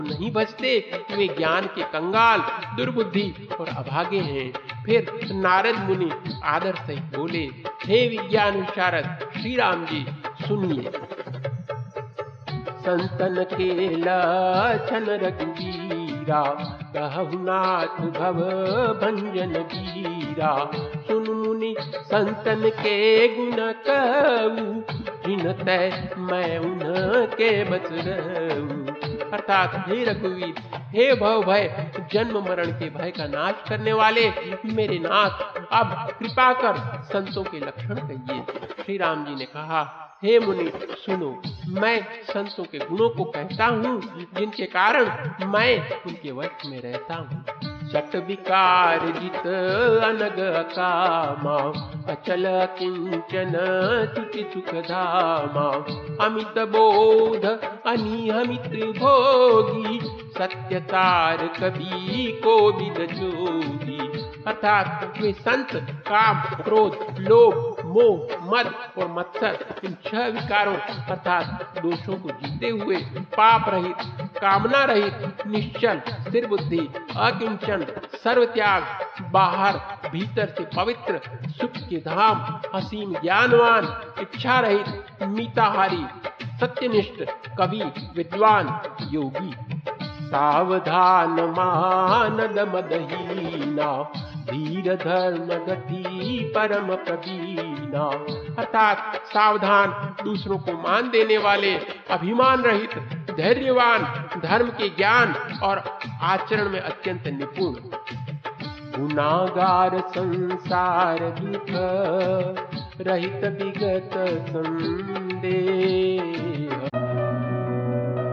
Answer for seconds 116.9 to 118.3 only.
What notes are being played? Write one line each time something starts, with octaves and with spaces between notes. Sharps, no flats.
B2 D#5
F#3
D5
B2
D5
F#3
B2 B4
B2
D5
F#3
D#5